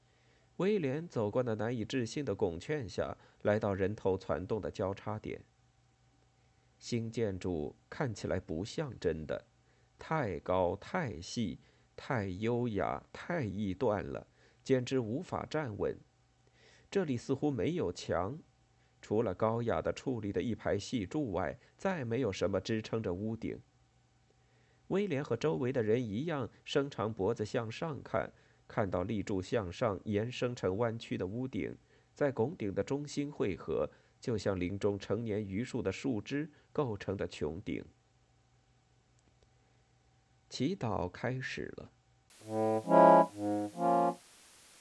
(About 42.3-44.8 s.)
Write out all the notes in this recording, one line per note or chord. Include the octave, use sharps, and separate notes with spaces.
A2
F3 G#3 C#4 E4
G#2
F3 A#3 C#4 F4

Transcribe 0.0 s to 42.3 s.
威廉走过那难以置信的拱券下来到人头攒动的交叉点。新建筑看起来不像真的，太高、太细、太优雅、太易断了，简直无法站稳。这里似乎没有墙，除了高雅的矗立的一排细柱外，再没有什么支撑着屋顶。威廉和周围的人一样，伸长脖子向上看，看到立柱向上延伸成弯曲的屋顶，在拱顶的中心汇合，就像林中成年榆树的树枝构成的穹顶。祈祷开始了，